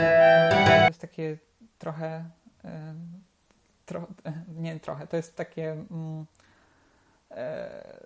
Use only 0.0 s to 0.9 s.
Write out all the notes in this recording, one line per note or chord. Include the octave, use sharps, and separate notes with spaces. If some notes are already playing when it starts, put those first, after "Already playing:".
Already playing: E3
G5
G3 F#5
E3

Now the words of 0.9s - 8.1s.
jest takie trochę, tro, nie trochę, to jest takie. Mm, E,